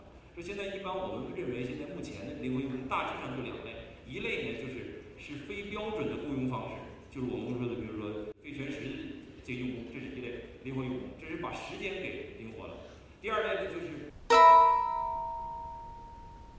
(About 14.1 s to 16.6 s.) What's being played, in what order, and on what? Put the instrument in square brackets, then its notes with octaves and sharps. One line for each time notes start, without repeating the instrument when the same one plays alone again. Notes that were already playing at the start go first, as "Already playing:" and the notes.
[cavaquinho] A#4 E5 B5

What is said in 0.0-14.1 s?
就现在一般我们认为，现在目前的灵活用工大致上就两类，一类呢就是是非标准的雇佣方式。就是我们说的，比如说非全时这用工，这是一类灵活用工，这是把时间给灵活了。第二类呢，就是